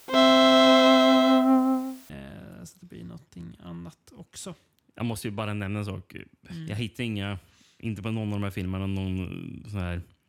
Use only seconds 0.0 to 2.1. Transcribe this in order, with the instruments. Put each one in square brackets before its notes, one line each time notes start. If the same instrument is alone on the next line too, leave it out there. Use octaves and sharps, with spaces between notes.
[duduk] C4 [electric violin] C5 E5